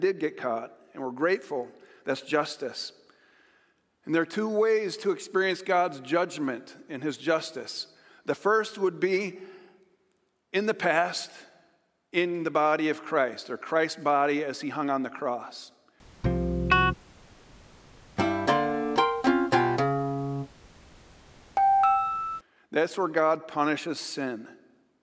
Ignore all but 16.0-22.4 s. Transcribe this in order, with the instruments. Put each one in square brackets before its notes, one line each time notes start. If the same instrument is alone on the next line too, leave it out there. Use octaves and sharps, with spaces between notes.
[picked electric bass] C2 C3 F3
[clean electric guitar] F#4
[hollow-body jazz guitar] G2 G3 E4
D3 A#3 D5 C6
A#4 G5 C6
C4 C#4 F4
B2 G3 F4 G5 G#5
C#3
[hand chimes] G5
E6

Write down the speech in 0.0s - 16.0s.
did get caught, and we're grateful. That's justice. And there are two ways to experience God's judgment and his justice. The first would be in the past, in the body of Christ, or Christ's body as he hung on the cross.